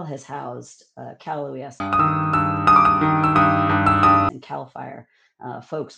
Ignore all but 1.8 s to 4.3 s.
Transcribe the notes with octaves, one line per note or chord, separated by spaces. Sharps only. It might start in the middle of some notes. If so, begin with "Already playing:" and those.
Already playing: G2 D#6
D#6
D#3 E6
G2 E6
G2 D#6
D6
D#6
D#3
E6
G2 D#6
G2
E6
G2 D#6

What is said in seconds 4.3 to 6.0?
and Cal Fire uh, folks